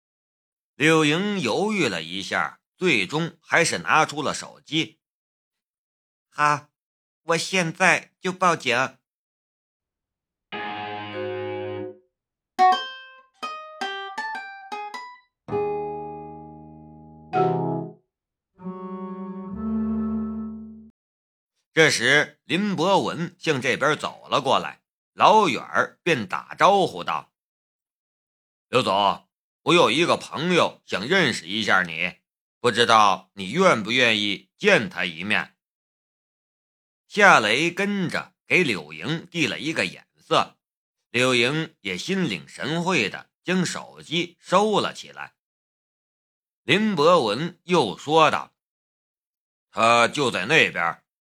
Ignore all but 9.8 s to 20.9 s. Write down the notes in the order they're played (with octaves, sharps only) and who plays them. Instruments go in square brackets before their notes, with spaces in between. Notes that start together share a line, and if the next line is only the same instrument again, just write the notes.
[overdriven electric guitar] G#2 G#4
[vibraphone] F#4 C5
[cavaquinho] F#4
C5
D#5
G4
A5
G5
G#4
B5
[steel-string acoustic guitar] D#2 G#4
[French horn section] C3 E3 G#3 [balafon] F#4 G4 F#5
[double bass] F#3 G3
D#2 A3